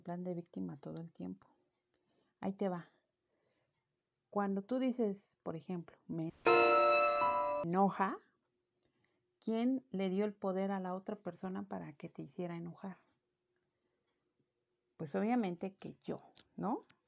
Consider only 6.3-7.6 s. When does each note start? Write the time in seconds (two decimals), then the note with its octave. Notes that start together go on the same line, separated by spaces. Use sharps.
6.46 D3 F4 A#4 E6
7.21 B5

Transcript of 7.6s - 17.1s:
enoja, ¿Quién le dio el poder a la otra persona para que te hiciera enojar? Pues obviamente que yo, ¿no?